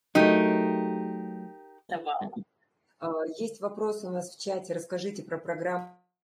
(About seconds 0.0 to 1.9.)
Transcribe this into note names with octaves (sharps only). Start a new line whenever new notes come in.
F#3 A3 D#4 G4 A#4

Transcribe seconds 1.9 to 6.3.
рисовала. А, есть вопрос у нас в чате, расскажите про программу